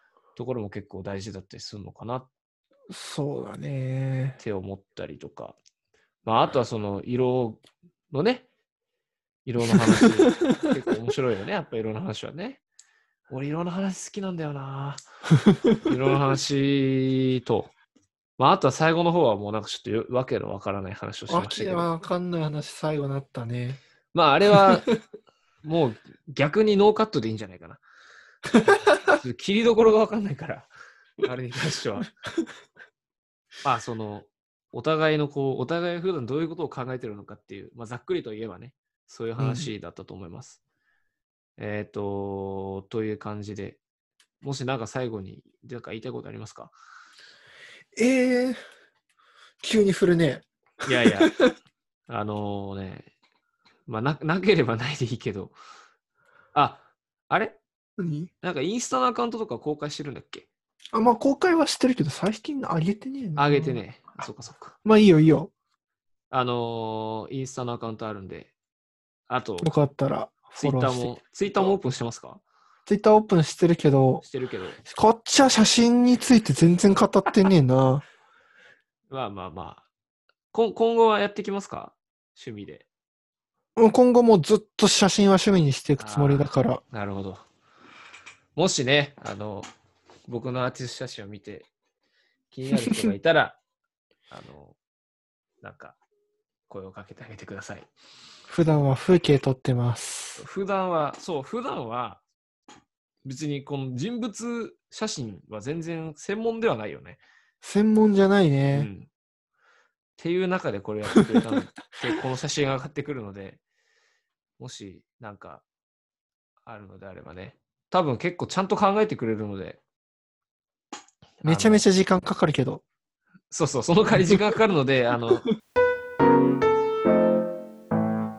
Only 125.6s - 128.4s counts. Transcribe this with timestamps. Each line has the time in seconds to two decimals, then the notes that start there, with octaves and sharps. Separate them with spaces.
125.76 B4
126.19 C#3 F#3 B3 A#4
126.62 A4
127.05 F3 A3 C4 D#4
127.91 A2 E3 A3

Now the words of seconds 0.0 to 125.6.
ところも結構大事だったりするのかなっそうだね。て思ったりとか、まああとはその色のね、色の話、結構面白いよね、やっぱ色の話はね。俺、色の話好きなんだよな。色の話と、まあ、あとは最後の方はもうなんかちょっとよわけのわからない話をしわましたけど、けわかんない話、最後なったね。まあ、あれは、もう逆にノーカットでいいんじゃないかな。切りどころがわかんないから、あれに関しては。まあ、その、お互いのこう、お互い普段どういうことを考えてるのかっていう、まあ、ざっくりと言えばね、そういう話だったと思います。えっ、と、という感じで、もしなんか最後に、なんか言いたいことありますか？えー、急に振るね。いやいや、あのね、まあな、なければないでいいけど、あ、あれ？何？なんかインスタのアカウントとか公開してるんだっけ？あ、まあ公開はしてるけど、最近上げてねえな。あげて。ね。あそっかそっか。まあいいよいいよ。あのーインスタのアカウントあるんで、あと、よかったらツイッター。も、ツイッターもオープンしてますか？ツイッターオープンしてるけど、してるけど、こっちは写真について全然語ってねえな。まあまあまあ。こ今後はやってきますか？趣味で。今後もずっと写真は趣味にしていくつもりだから。なるほど。もしね、あの、僕のアーティスト写真を見て気になる人がいたら、あの、なんか、声をかけてあげてください。普段は風景撮ってます。普段は、そう、普段は、別にこの人物写真は全然専門ではないよね。専門じゃないうね。ん。っていう中でこれやってくれたので、この写真が上がってくるので、もしなんかあるのであればね、多分結構ちゃんと考えてくれるので、めちゃめゃ。ちゃ時間かかるけど。そうそう、その代わり時間かかるので、あの、